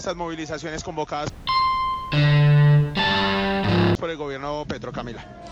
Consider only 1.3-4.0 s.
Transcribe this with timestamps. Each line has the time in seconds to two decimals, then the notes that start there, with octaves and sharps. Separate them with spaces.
1.49 C6
2.13 D3
2.97 G3 A5
3.64 G#2 F3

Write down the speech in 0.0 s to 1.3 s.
estas movilizaciones convocadas